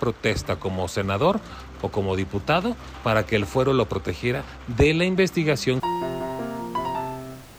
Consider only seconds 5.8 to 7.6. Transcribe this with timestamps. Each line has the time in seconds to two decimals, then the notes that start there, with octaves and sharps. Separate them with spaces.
5.82 F3 A#5
6.01 C3
6.20 C3
6.39 A#3
6.58 F3
6.75 C3 B5
6.85 A#5
6.95 C3 A5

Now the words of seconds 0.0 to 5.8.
protesta como senador o como diputado para que el fuero lo protegiera de la investigación